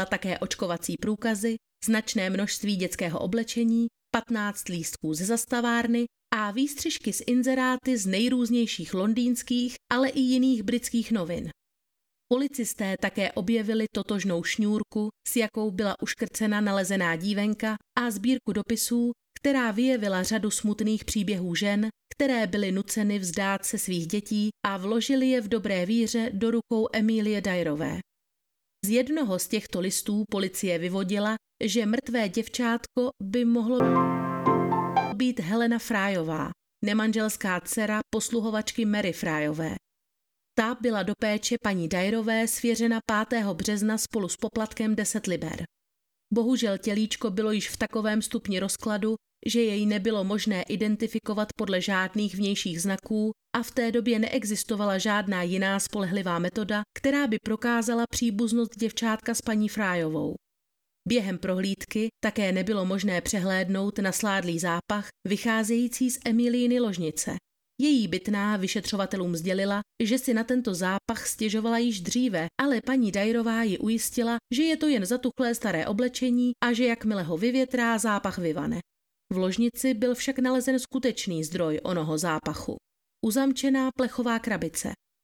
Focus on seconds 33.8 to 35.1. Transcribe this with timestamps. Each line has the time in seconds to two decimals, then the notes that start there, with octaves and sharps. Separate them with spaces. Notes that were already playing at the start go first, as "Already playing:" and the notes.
Already playing: C3 F3 A3 C4 D6
33.95 C6
34.45 C3 F3 A3 C4 C6
34.72 A5
34.96 G5